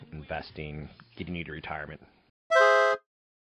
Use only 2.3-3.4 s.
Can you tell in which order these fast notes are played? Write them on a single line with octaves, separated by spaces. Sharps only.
E5 C5 G#4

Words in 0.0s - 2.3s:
investing, getting you to retirement,